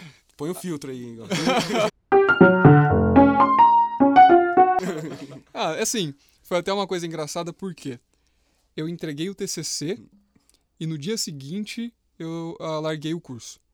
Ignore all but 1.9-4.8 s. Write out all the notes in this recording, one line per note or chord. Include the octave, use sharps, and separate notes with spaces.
G4
F6
F#3
D3
F1
C#4
C6
A#5
C#4
F#5
F4
F#4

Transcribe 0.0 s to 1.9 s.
Põe o filtro aí.